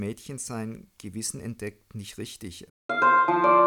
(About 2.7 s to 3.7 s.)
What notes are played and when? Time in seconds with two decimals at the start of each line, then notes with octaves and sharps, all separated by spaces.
2.89 F5
3.02 C5
3.28 F3
3.44 D5